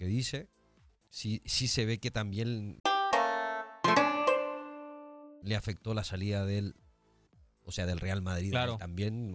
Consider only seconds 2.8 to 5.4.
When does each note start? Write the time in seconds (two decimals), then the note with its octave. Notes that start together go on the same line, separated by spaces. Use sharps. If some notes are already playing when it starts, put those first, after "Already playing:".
2.85 G4
3.13 A3 A#3 C#4
3.84 F3 A3 C6
3.96 C#4 D4
4.27 C5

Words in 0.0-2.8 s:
que dice. Sí, sí se ve que también